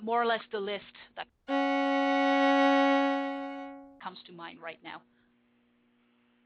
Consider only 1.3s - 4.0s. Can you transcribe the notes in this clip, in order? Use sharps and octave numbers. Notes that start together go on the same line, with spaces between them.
C#4 F#5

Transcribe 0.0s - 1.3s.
more or less the list that